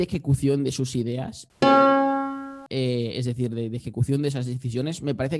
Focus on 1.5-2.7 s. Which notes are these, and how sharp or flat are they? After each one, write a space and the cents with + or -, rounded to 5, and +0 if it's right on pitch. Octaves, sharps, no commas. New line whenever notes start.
C#4 -25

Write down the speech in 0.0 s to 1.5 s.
de ejecución de sus ideas,